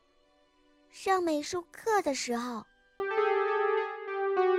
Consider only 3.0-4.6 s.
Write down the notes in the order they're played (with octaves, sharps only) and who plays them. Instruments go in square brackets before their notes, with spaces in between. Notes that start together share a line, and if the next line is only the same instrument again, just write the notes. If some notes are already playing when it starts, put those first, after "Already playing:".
Already playing: [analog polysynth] G4
A4
G#4
A4
G#4
G4
F#4